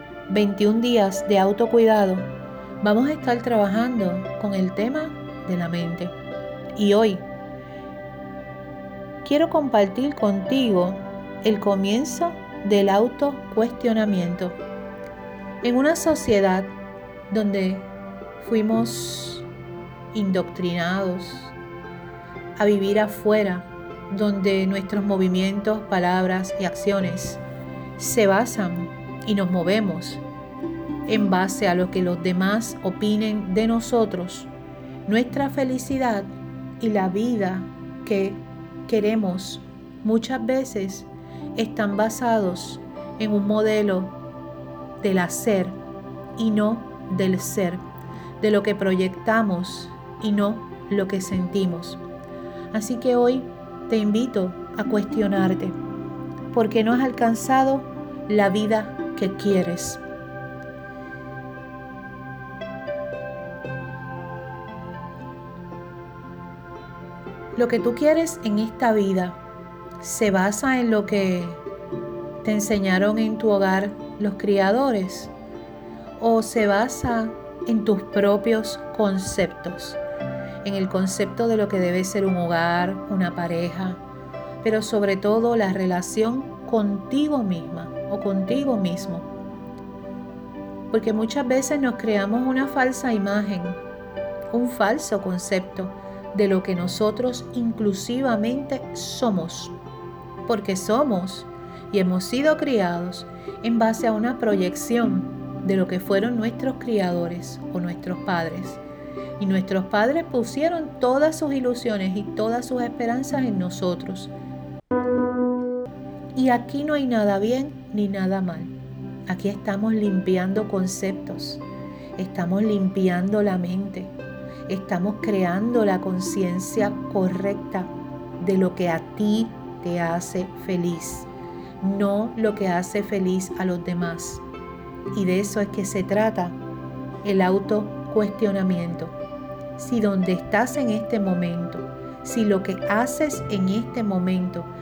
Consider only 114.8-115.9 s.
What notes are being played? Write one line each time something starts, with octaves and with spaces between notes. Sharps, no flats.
B3
B3